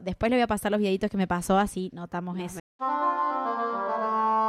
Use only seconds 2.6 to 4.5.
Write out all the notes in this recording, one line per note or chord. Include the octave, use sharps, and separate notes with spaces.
C4
D4
F4
D4
C4
A#3
A#3
G3
A3
A3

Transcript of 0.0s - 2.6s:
Después le voy a pasar los videitos que me pasó, así notamos Nos eso.